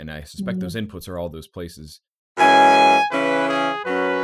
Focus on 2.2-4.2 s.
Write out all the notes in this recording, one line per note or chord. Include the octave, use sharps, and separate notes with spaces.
F#2 E3 G#3 C#4 G#5
C#3 E3 C#4 B4
G#4
F#2 F#3 C#4 B4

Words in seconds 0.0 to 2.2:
and i suspect mm-hmm. those inputs are all those places